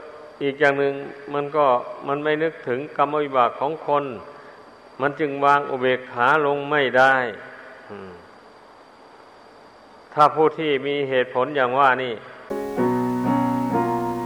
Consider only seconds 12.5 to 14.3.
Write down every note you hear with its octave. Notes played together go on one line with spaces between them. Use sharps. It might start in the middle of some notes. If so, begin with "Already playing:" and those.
Already playing: G#3 C#4 F#4
B2 F#3 B3 F#4
B2 F#3 C#4
B2 F#3 A#3 F4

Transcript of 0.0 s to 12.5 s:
อีกอย่างหนึ่งมันก็มันไม่นึกถึงกรรมวิบากของคนมันจึงวางอุเบกขาลงไม่ได้ถ้าผู้ที่มีเหตุผลอย่างว่านี่